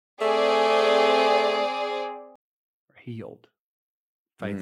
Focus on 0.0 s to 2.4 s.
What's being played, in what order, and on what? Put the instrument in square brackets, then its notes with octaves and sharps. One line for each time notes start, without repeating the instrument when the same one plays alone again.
[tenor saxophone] A3 [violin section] C4 G#4 D5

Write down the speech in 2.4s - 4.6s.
or healed. Faith mm.